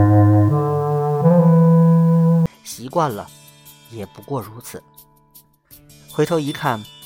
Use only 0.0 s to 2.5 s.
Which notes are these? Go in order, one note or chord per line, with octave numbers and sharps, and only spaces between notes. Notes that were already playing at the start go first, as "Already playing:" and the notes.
Already playing: G#2
D3
E3
F3
E3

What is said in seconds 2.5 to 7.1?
习惯了，也不过如此。回头一看，